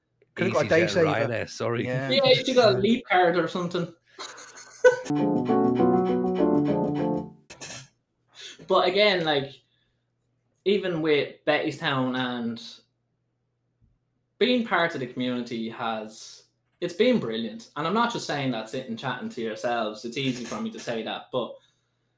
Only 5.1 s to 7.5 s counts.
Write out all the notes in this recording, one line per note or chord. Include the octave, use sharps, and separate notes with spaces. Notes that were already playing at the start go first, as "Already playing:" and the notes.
Already playing: D3
F3 G#3
B2
A3 C#4 F#4
B2
F#3 B3 F4
F#3
B3 F#4
F#3
A3 D4 F4
D3
F3 G#3 D4
D3
F3 A3